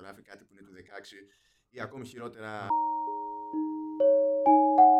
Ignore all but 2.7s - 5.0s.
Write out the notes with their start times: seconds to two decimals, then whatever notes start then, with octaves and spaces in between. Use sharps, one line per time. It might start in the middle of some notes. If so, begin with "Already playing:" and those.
Already playing: D#4 C#5 A#5
3.07 G#4
3.53 D#4
4.00 C#5
4.46 D#4 G#5
4.78 F#5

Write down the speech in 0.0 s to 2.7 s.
ράφι κάτι που είναι του 16 ή ακόμη χειρότερα, ναι.